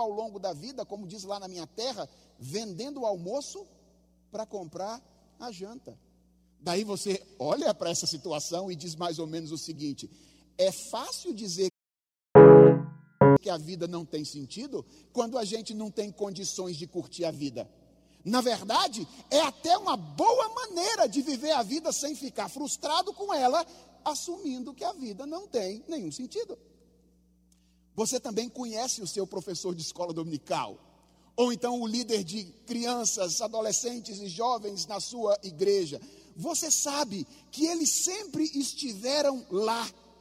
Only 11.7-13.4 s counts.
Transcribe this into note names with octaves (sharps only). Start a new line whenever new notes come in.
C#3 E3 G#3
C#3